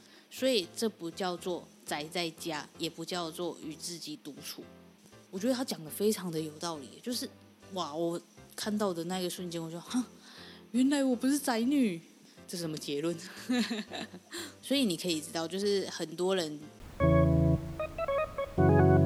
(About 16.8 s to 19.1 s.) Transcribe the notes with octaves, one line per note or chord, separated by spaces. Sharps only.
E2 C#3 E3 C#5
D#5
E5
C#5
D#5
C#5
F#2 C#3 E3 F#4
G#4
F#4